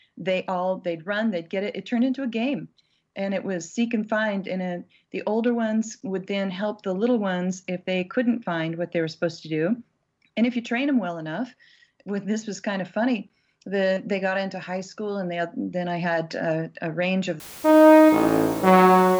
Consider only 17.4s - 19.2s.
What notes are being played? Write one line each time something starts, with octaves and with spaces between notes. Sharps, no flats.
D#4
A1
F#3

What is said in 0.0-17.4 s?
they all, they'd run, they'd get it. It turned into a game and it was seek and find and the older ones would then help the little ones if they couldn't find what they were supposed to do and if you train them well enough, with this was kind of funny. The, they got into high school, and they, then I had a, a range of